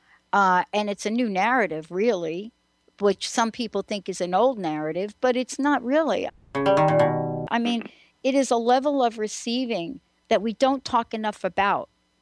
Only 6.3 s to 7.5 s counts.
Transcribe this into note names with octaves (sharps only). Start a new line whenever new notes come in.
C#3
G3
D#3
A#2
B2